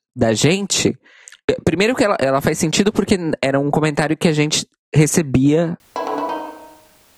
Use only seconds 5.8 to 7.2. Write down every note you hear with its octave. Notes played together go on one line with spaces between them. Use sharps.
E4
D3
E4
D#4